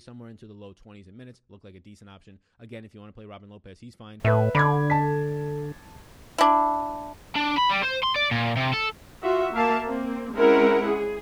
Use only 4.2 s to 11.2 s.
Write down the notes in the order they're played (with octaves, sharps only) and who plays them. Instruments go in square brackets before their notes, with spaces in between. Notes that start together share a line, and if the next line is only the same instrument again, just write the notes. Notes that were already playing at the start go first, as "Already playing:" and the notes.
[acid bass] A2 [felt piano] B4 E5
[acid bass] D3 [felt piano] B5 D6 G#6
[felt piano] A5 B6
[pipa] D4 E4
[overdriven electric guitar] D4
B5
G3
C5
C6
D5
A#2
C3
A4
[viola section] F4 F#4 E5
A#3 A#4 E5 F5 A5
A#3 C4
G#3 C4 C#4 E4 A#4 F#5
G#4